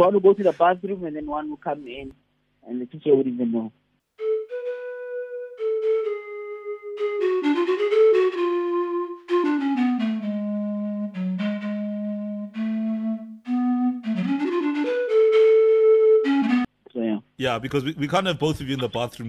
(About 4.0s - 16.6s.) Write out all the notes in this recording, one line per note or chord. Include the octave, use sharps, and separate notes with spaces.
A4
B4
B4
A4
A4
G#4
G#4
F#4
D4
F4
F#4
G#4
A4
F#4
F#4
F4
F4
D4
C#4
B3
A3
G#3
F#3
G#3
G#3
A3
B3
A3
F#3
B3
C#4
D4
F#4
F4
D4
D4
B4
A4
A4
C#4
A3
B3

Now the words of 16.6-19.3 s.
So yeah. Yeah, because we, we can't have both of you in the bathroom.